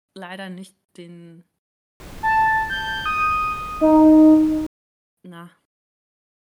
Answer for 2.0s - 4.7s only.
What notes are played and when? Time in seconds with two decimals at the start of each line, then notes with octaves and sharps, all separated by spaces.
2.23 A5
2.70 G6
3.06 D#6
3.81 D#4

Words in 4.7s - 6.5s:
na,